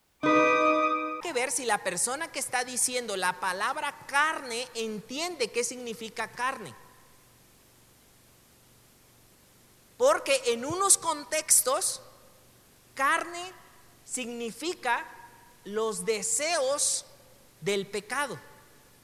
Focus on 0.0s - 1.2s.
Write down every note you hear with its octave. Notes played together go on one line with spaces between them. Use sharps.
D#4 B4 D6 D#6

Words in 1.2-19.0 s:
que ver si la persona que está diciendo la palabra carne entiende qué significa carne. Porque en unos contextos, carne significa los deseos del pecado.